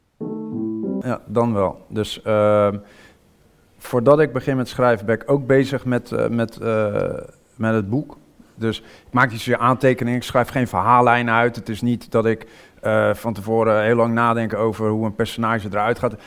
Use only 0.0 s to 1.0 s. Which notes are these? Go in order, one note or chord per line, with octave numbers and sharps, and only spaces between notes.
D#3 A3
A2
G3 C4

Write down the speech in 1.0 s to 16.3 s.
ja. dan wel. Dus ehm, voordat ik begin met schrijven, ben ik ook bezig met, eh, met, eh, met het boek. Dus ik maak niet zozeer aantekeningen, ik schrijf geen verhaallijn uit. Het is niet dat ik eh, van tevoren heel lang nadenk over hoe een personage eruit gaat.